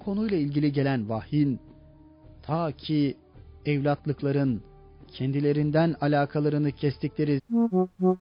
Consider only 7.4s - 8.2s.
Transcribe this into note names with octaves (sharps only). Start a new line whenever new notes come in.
A#3
F#3
F#3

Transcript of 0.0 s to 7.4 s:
konuyla ilgili gelen vahyin ta ki evlatlıkların kendilerinden alakalarını kestikleri